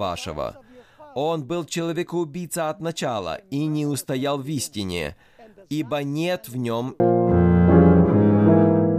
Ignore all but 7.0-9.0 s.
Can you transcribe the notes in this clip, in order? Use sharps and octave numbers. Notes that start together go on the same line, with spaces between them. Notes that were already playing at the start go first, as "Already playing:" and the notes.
Already playing: A#2 F3 A#3 F4 C5
F2
E3 G3 C#4 F4 G#4
G#2
E3 A#3 E4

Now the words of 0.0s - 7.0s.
вашего. Он был человекоубийца от начала и не устоял в истине, ибо нет в нем